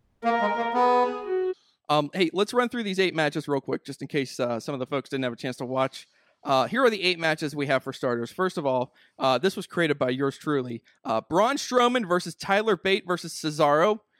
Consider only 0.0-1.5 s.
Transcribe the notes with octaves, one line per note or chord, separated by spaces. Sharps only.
A#3 A#4
G#3
A#3
B3 G#4
F#4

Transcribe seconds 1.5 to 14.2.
Um, hey, let's run through these eight matches real quick, just in case uh, some of the folks didn't have a chance to watch. Uh, here are the eight matches we have for starters. First of all, uh, this was created by yours truly. Uh, Braun Strowman versus Tyler Bate versus Cesaro.